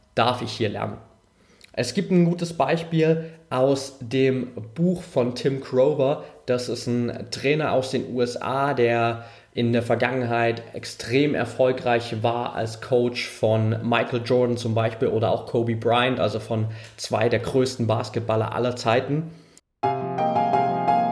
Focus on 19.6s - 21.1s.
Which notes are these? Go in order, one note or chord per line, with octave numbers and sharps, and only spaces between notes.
C3 F5 G#5
F3
A#3 D#5 G5
C3 F5 G#5
C3 F5 G#5
F3
A#3 F5 G#5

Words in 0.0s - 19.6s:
darf ich hier lernen? Es gibt ein gutes Beispiel aus dem Buch von Tim Crover. Das ist ein Trainer aus den USA, der in der Vergangenheit extrem erfolgreich war als Coach von Michael Jordan zum Beispiel oder auch Kobe Bryant, also von zwei der größten Basketballer aller Zeiten.